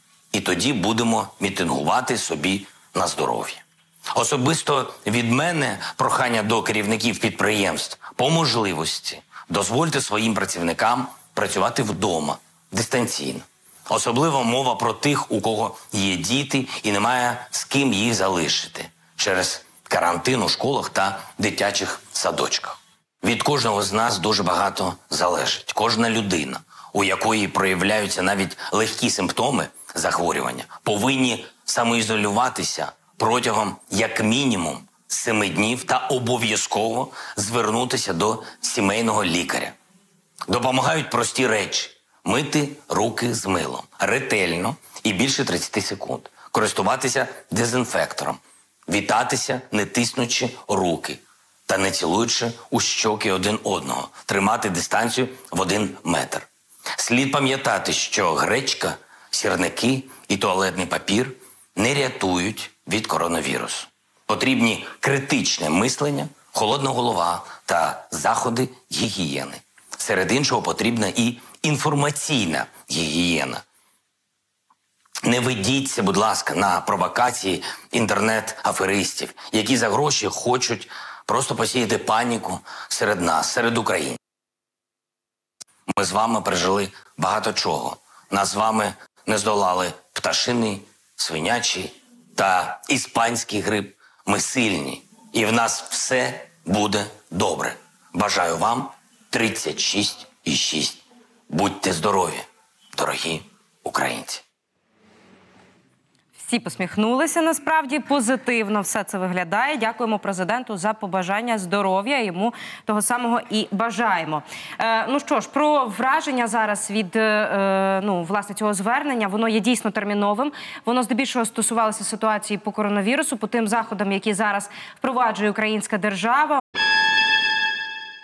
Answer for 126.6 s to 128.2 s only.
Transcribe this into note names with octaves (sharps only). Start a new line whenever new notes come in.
A5 G#6